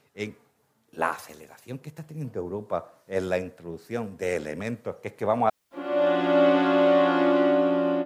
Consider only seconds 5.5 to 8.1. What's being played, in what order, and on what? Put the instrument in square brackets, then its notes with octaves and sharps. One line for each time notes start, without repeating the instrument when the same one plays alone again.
[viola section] F3 C#4 D4 F4 F#4